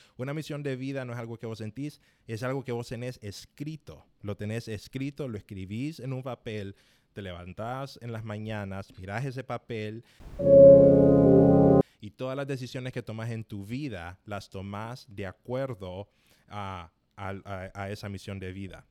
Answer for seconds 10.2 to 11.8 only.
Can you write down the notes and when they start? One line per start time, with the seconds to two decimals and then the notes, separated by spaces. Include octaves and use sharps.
10.39 F2 C#3 G#3 C#5
11.23 G4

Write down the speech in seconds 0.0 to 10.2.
Una misión de vida no es algo que vos sentís, es algo que vos tenés escrito. Lo tenés escrito, lo escribís en un papel, te levantás en las mañanas, mirás ese papel